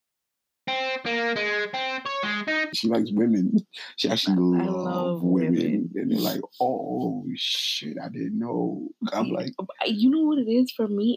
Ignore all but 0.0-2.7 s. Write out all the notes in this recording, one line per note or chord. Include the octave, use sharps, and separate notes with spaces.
C4
A#3
G#3
C4
C#5
G#3
D#4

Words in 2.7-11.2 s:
She likes women. She actually loves love women." women. And they're like, "Oh shit, I didn't know." I'm like, you know what it is for me?